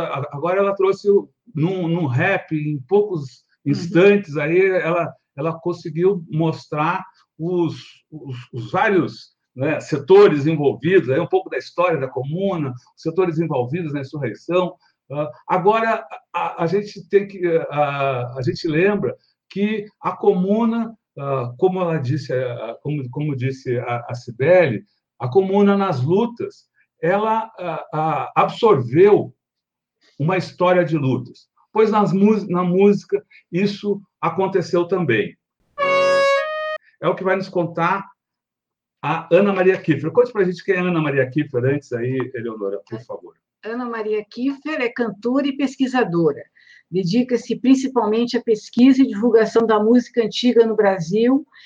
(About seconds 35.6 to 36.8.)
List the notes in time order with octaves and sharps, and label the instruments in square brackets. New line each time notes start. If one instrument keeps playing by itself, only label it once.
[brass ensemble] C#3 F#3 B3 C#5
D#5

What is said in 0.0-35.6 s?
Agora ela trouxe num, num rap, em poucos instantes, uhum. aí ela, ela conseguiu mostrar os, os, os vários né, setores envolvidos, aí um pouco da história da comuna, setores envolvidos na insurreição. Uh, agora, a, a, gente tem que, uh, a gente lembra que a comuna, uh, como ela disse, como, como disse a, a Cibele, a comuna nas lutas, ela absorveu uma história de lutas, pois nas, na música isso aconteceu também.